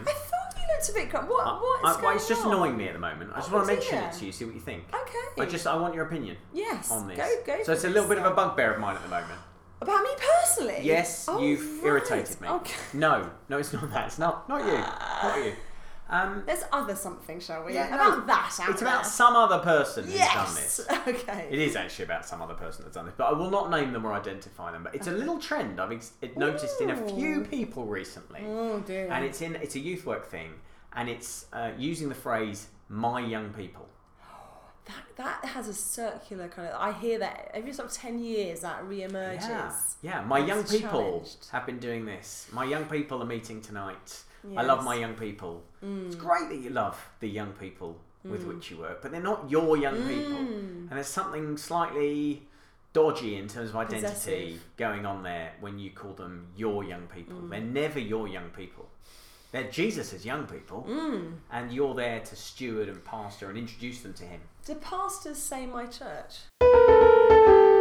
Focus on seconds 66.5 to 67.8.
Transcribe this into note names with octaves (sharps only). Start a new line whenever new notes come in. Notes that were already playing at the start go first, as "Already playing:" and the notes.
B4
A#4
A4
A#4
A4
G4